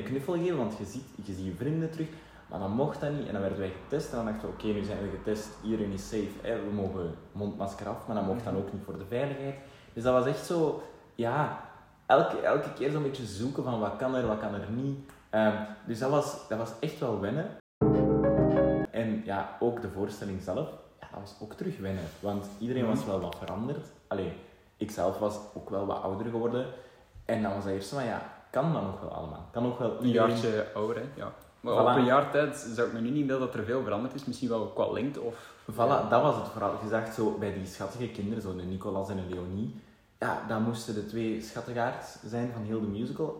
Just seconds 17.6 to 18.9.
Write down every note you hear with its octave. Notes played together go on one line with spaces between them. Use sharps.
C#2 C3 D#3 A4
C5
A4
C#5
C2 C3 D#3 D#5
C#5